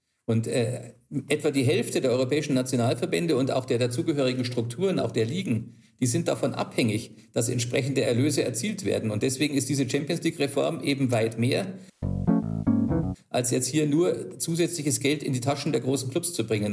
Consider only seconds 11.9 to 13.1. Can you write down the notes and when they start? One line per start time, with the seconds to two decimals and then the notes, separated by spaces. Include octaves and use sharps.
12.03 F#1
12.27 F3 A3 C#4
12.42 A1
12.67 G#2 A#3 C#4
12.88 C2 F2 D#3 E3
13.01 B1 F#2